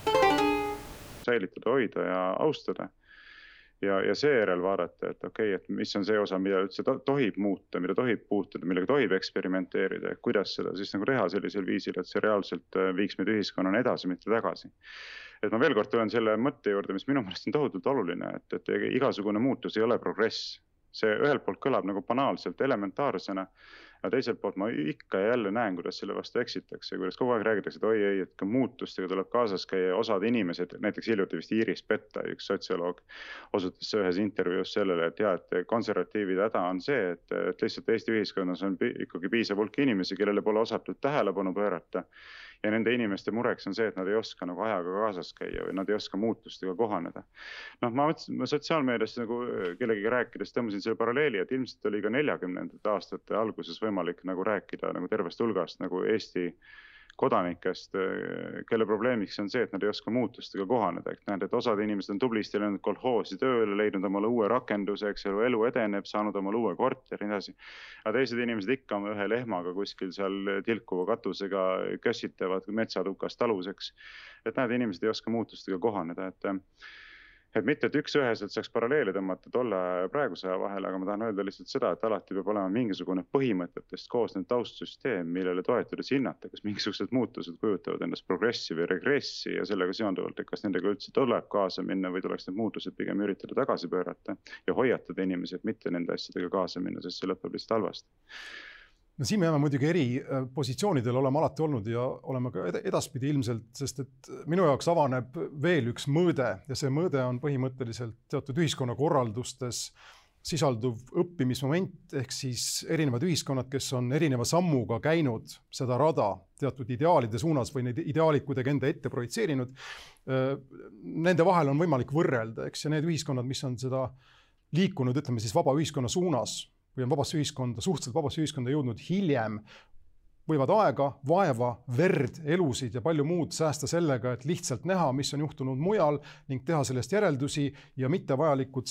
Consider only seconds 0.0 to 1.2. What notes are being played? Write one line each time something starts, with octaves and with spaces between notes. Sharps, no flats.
A4
C5
G4
D4
G#4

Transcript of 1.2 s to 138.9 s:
säilitada, hoida ja austada ja, ja seejärel vaadata, et okei okay,, et mis on see osa, mida üldse tohib muuta, mida tohib puutuda, millega tohib eksperimenteerida ja kuidas seda siis nagu teha sellisel viisil, et see reaalselt äh, viiks meid ühiskonnana edasi, mitte tagasi. et ma veel kord tulen selle mõtte juurde, mis minu meelest on tohutult oluline, et, et igasugune muutus ei ole progress see ühelt poolt kõlab nagu banaalselt elementaarsena, aga teiselt poolt ma ikka ja jälle näen, kuidas selle vastu eksitakse, kuidas kogu aeg räägitakse, et oi ei, et ka muutustega tuleb kaasas käia, osad inimesed, näiteks hiljuti vist Iiris Petta, üks sotsioloog, osutas ühes intervjuus sellele, et ja, et konservatiivide häda on see, et, et lihtsalt Eesti ühiskonnas on ikkagi piisav hulk inimesi, kellele pole osatud tähelepanu pöörata ja nende inimeste mureks on see, et nad ei oska nagu ajaga kaasas käia või nad ei oska muutustega kohaneda. noh, ma mõtlesin, ma sotsiaalmeedias nagu äh, kellegagi rääkides tõmbasin selle paralleeli, et ilmselt oli ka neljakümnendate aastate alguses võimalik nagu rääkida nagu tervest hulgast nagu Eesti kodanikest, kelle probleemiks on see, et nad ei oska muutustega kohaneda, et näed, et osad inimesed on tublisti läinud kolhoosi tööle, leidnud omale uue rakenduse, eks ju, elu edeneb, saanud omale uue korteri ja nii edasi. aga teised inimesed ikka ühe lehmaga kuskil seal tilkuva katusega kössitavad metsatukast aluseks. et näed, inimesed ei oska muutustega kohaneda, et et mitte, et üks-üheselt saaks paralleele tõmmata tolle ja praeguse aja vahele, aga ma tahan öelda lihtsalt seda, et alati peab olema mingisugune põhimõtetest koosnev taustsüsteem, millele toetudes hinnata, kas mingisugused muutused kujutavad endast progressi või regressi ja sellega seonduvalt, et kas nendega üldse tuleb kaasa minna või tuleks need muutused pigem üritada tagasi pöörata. ja hoiatada inimesi, et mitte nende asjadega kaasa minna, sest see lõpeb lihtsalt halvasti no siin me jääme muidugi eri äh, positsioonidel, oleme alati olnud ja oleme ka edaspidi ilmselt, sest et minu jaoks avaneb veel üks mõõde ja see mõõde on põhimõtteliselt teatud ühiskonnakorraldustes sisalduv õppimismoment, ehk siis erinevad ühiskonnad, kes on erineva sammuga käinud seda rada teatud ideaalide suunas või neid ideaalid kuidagi enda ette projitseerinud. Äh, nende vahel on võimalik võrrelda, eks, ja need ühiskonnad, mis on seda liikunud, ütleme siis vaba ühiskonna suunas või on vabasse ühiskonda, suhteliselt vabasse ühiskonda jõudnud hiljem, võivad aega, vaeva, verd, elusid ja palju muud säästa sellega, et lihtsalt näha, mis on juhtunud mujal ning teha sellest järeldusi ja mittevajalikud